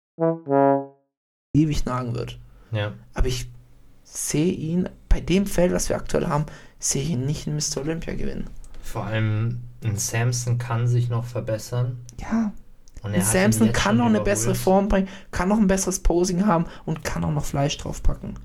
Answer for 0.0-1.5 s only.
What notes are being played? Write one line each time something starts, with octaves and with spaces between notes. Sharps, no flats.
E3
C#3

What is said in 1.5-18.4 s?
ewig nagen wird. ja. Aber ich sehe ihn, bei dem Feld, was wir aktuell haben, sehe ich ihn nicht in Mr. Olympia gewinnen. Vor allem ein Samson kann sich noch verbessern. Ja, Und ein er Samson kann noch eine überholt. bessere Form bringen, kann noch ein besseres Posing haben und kann auch noch Fleisch draufpacken.